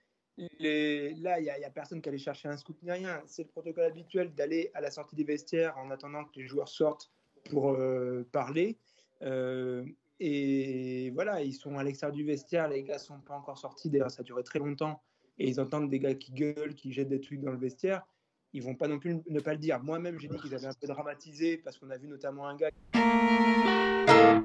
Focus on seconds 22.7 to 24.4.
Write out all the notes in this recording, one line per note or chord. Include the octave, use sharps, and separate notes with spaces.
A3 A#3 A#4
G4 F#5
A2 G#3 A#3 E4 A4 F5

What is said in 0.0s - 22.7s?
les- là, il n'y a, personne qui allait chercher un scoop ni rien. C'est le protocole habituel d'aller à la sortie des vestiaires en attendant que les joueurs sortent pour euh, parler. Euh, et voilà, ils sont à l'extérieur du vestiaire, les gars sont pas encore sortis. D'ailleurs, ça a duré très longtemps. Et ils entendent des gars qui gueulent, qui jettent des trucs dans le vestiaire. Ils vont pas non plus ne pas le dire. Moi-même, j'ai dit qu'ils avaient un peu dramatisé parce qu'on a vu notamment un gars